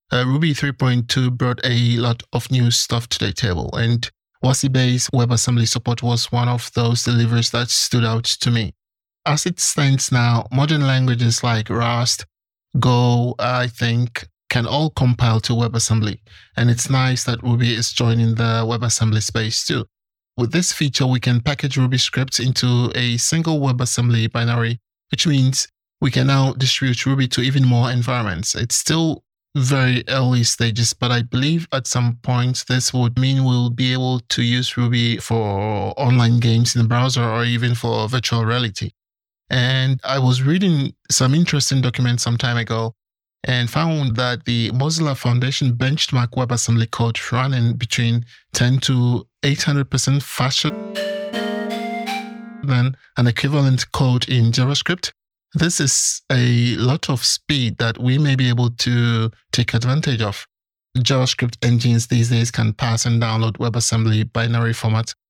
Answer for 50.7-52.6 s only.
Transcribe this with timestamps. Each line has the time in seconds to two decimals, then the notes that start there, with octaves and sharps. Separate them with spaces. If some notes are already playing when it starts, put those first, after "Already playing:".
Already playing: G3 A3
50.95 D5
51.33 G#3 A#3 D#5
51.70 F5
52.06 G5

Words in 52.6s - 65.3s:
than an equivalent code in JavaScript. This is a lot of speed that we may be able to take advantage of. JavaScript engines these days can pass and download WebAssembly binary format